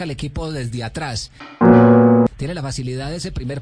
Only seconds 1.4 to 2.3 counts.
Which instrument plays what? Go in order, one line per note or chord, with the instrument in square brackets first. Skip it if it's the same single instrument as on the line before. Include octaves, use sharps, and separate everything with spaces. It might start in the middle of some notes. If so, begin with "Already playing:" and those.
[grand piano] A#2 F#3 B3